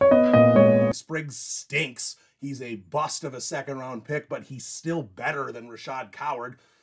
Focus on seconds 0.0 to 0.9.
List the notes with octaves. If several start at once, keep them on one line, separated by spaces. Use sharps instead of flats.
C#5
B3 D#5
A#2 D#5
G#3 C#5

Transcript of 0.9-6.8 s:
Spriggs stinks. He's a bust of a second round pick, but he's still better than Rashaad Coward.